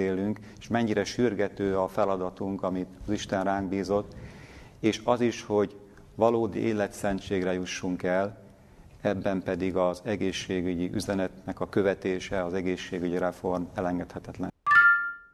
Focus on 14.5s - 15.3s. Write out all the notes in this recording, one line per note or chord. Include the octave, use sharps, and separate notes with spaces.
D6 F6 A6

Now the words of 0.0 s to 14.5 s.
élünk, és mennyire sürgető a feladatunk, amit az Isten ránk bízott, és az is, hogy valódi életszentségre jussunk el, ebben pedig az egészségügyi üzenetnek a követése, az egészségügyi reform elengedhetetlen